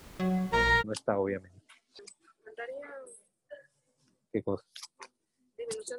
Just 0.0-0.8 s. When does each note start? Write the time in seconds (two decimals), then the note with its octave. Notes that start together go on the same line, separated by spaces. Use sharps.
0.20 F#3
0.53 A#1 A#4 A#5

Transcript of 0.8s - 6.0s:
no está obviamente. Faltaría ¿Qué cosa? Disminución